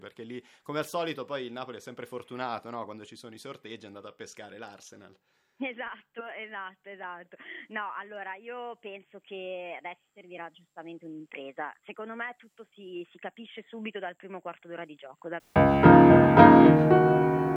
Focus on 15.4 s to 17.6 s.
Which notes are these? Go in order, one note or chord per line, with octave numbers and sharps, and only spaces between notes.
C#2
C#3 F3 A#3 D#4
C#2
C#3 F3 A#3 D#4
D#3
F#4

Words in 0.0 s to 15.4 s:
perché lì, come al solito, poi il Napoli è sempre fortunato, no? quando ci sono i sorteggi è andato a pescare l'Arsenal. Esatto, esatto, esatto. No, allora io penso che adesso servirà giustamente un'impresa. Secondo me tutto si, si, capisce subito dal primo quarto d'ora di gioco. Dal